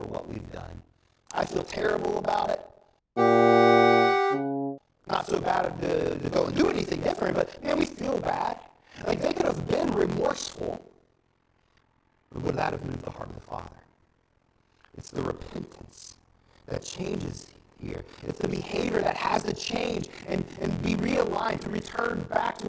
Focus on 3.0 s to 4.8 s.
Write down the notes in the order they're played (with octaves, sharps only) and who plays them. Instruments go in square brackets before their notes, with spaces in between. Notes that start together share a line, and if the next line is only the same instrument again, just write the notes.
[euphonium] A#2 [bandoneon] G4 [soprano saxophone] F#5
[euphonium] C#3